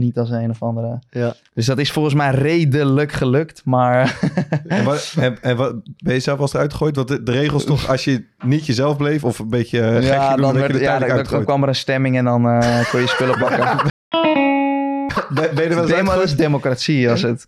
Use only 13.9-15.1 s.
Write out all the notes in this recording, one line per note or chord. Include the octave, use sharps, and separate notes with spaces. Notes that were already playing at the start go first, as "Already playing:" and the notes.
E4
D#4
C#4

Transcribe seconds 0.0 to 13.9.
niet als een of andere. Ja. Dus dat is volgens mij redelijk gelukt. Maar En, wat, en, en wat, ben je zelf eens eruit gegooid? Want de, de regels toch, als je niet jezelf bleef of een beetje eh, gekje ja, dan, werd, je ja, dan, kwam er een stemming en dan eh, kon je spullen pakken.